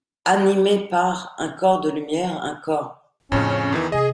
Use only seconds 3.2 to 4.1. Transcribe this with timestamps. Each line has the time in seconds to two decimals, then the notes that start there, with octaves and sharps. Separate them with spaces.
3.32 F2 A2 C#3 C#4 D4
3.72 E2 D#3 E3
3.92 C3 D#4 G#4 D#5